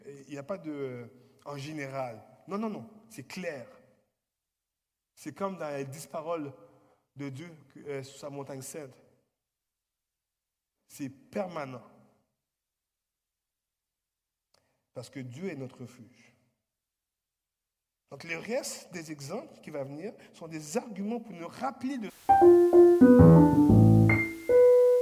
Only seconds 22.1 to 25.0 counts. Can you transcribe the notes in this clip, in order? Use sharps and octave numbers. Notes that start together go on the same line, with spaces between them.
G5
F4
F4
B3
E2
D4
D3
A1
C7
B4